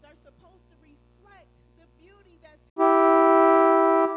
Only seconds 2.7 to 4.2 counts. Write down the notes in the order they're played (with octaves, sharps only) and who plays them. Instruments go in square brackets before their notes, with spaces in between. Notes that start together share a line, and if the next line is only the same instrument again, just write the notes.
[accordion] E4 G4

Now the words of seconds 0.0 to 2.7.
are supposed to reflect the beauty that's